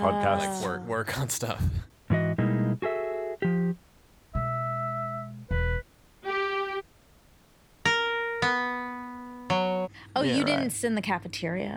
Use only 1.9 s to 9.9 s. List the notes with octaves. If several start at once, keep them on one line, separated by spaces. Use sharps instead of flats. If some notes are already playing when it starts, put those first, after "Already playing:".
G#2 E3 F#4 D#5
B2 G3 G#3 A#3 D#4 E4
F#4 G#4 A4 E5
F3 G4
B2 G#3 E5
E1 B4
G4
A#4
B3
F#3